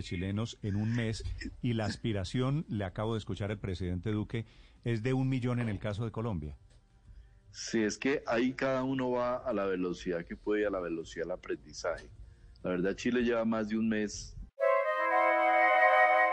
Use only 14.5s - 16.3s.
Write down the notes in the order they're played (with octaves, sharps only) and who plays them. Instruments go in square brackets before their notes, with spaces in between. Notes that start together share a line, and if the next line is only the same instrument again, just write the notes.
[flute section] C5 C#5 E5
D#5
E4
D#5 F#5
C5
E4
C5